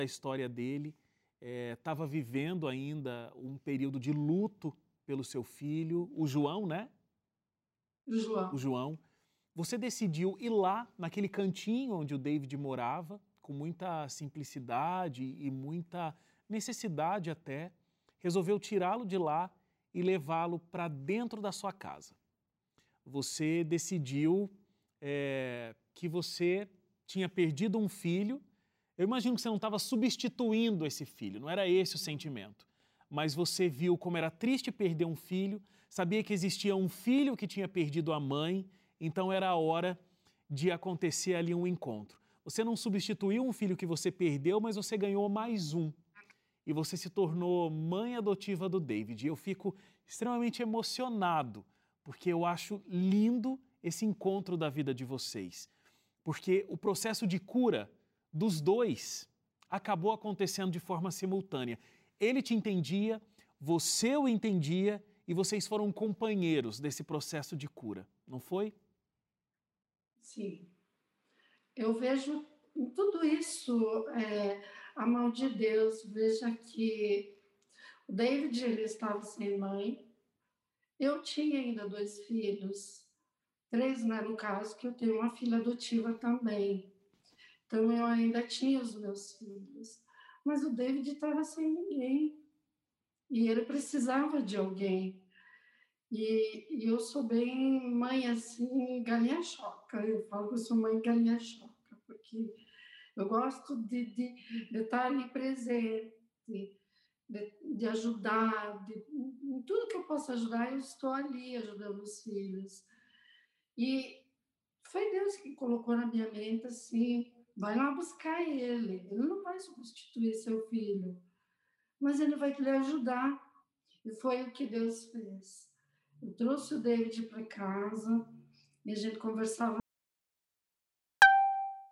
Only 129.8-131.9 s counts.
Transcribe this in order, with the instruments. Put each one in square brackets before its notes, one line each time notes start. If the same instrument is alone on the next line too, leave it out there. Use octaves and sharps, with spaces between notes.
[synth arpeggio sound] G5